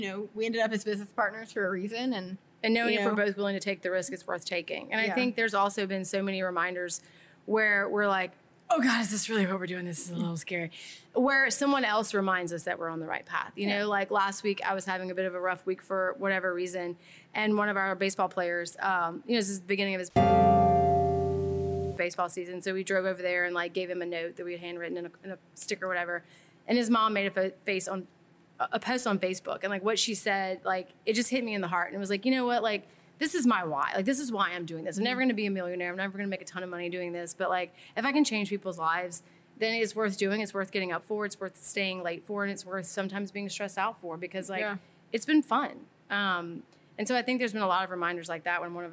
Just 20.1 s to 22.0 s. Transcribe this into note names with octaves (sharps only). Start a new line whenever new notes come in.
F2 C#3 G3 G4 F5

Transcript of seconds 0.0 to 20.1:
know we ended up as business partners for a reason and and knowing you if we're both willing to take the risk, it's worth taking. And I think there's also been so many reminders where we're like, oh God, is this really what we're doing? This is a little scary. Where someone else reminds us that we're on the right path. You know, like last week, I was having a bit of a rough week for whatever reason. And one of our baseball players, um, you know, this is the beginning of his